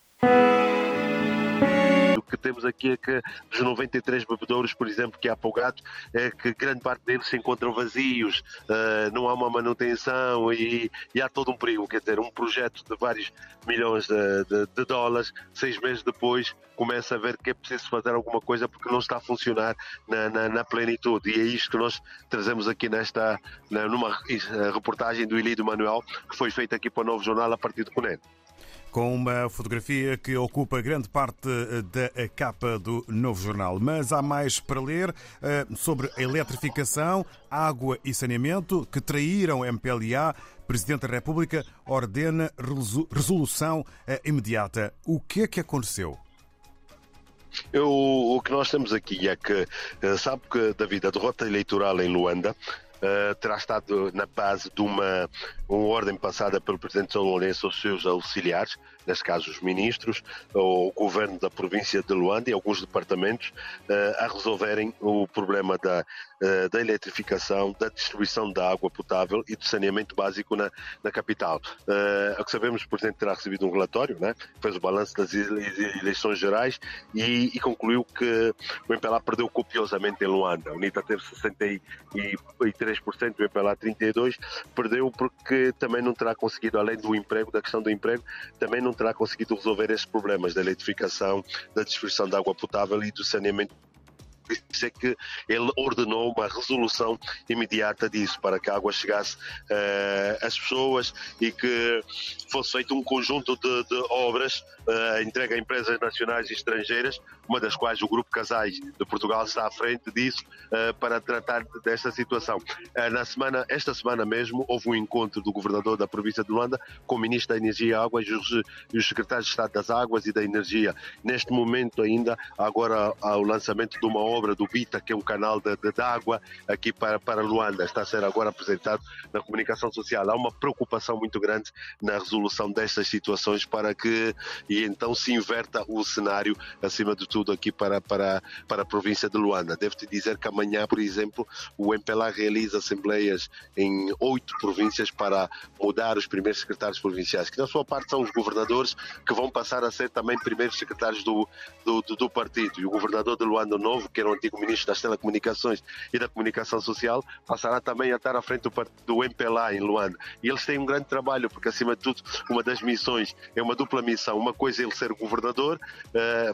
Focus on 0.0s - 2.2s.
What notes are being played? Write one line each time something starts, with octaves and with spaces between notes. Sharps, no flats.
G#3 B3 C#4 E4 G#4
A2 E3 A3 D4 G#4
F#3 A3 C#4 D4 F#4 C#5